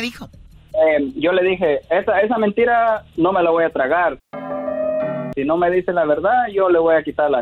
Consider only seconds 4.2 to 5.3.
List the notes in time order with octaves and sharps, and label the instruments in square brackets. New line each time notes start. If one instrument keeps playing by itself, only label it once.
[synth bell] E3 A3 C4 [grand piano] D5
[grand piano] D5
D#5
D#5
[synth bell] D3 F#3 B3 D4